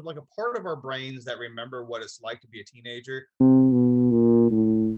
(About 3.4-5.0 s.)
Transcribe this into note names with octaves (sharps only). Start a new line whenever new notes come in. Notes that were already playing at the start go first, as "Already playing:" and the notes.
Already playing: C3
B2
A#2
A2